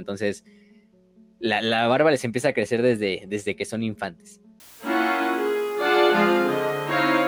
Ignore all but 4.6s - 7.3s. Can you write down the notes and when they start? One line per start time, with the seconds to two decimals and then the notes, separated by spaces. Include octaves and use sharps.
4.83 A#3 C#4 E4 F4 F#5
5.36 G#4
5.79 D4 F4 G#4 D5 F#5 A5
6.13 F3 G#3 C4 F4 G#4 F5
6.44 D3 D#5
6.87 C4 D#4 E4 C#5 F5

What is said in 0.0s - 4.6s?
Entonces, la, barba les empieza a crecer desde, desde que son infantes.